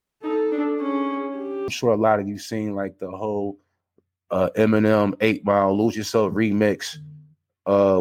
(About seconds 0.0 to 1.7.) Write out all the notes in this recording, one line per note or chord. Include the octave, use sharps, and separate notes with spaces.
D#4 A4
D4
C#4 G#4
G4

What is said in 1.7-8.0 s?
sure a lot of you seen like the whole uh, Eminem Eight Mile Lose Yourself remix uh,